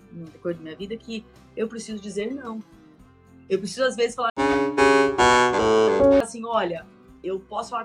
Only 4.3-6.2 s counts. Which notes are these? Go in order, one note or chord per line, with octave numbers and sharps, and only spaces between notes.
C#3 D4
C#3 G4
B2 F#4
G2
A2 A4
G2
C#4